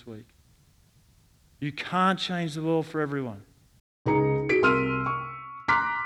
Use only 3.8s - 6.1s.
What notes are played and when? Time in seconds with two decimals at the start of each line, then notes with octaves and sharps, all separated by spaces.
4.06 C#2 D#4 G#4 A#5 C#7
4.49 F#4 G#4 B6 D7
4.62 C2 A#4 C6 E6 F6 D#7
5.06 C#6
5.68 A#5 C6 D6 F6 F#6 B6